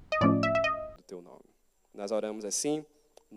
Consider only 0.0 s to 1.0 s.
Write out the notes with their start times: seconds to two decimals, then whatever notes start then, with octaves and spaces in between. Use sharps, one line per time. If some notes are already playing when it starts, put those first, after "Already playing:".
0.12 D#5
0.21 A2 F3 A3 C#4 D5
0.43 E5
0.55 E5
0.64 D#5